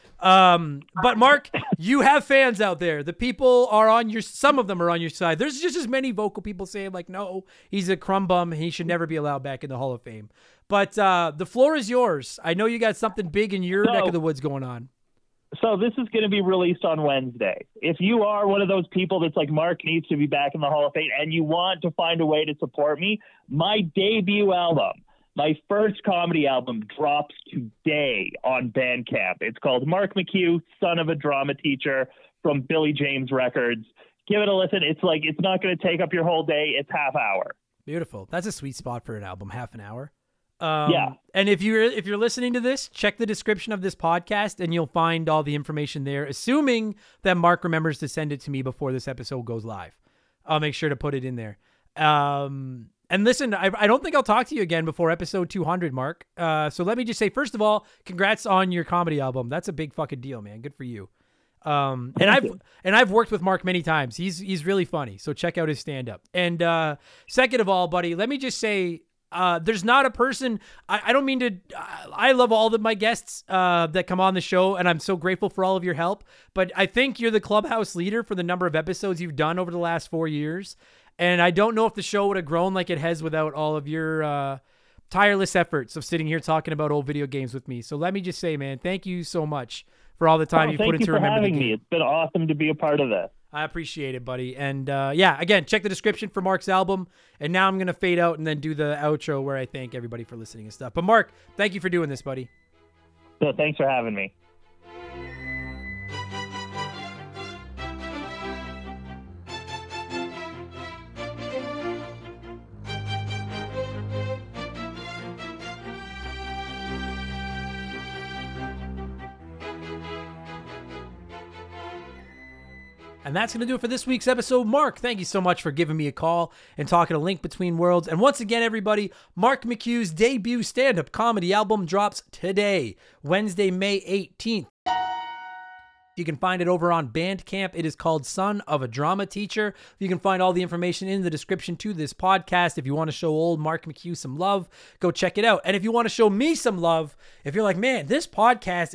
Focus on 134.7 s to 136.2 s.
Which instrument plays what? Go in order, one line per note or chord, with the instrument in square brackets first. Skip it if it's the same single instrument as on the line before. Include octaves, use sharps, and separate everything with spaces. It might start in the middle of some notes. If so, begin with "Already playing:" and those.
[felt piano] F#5 A#5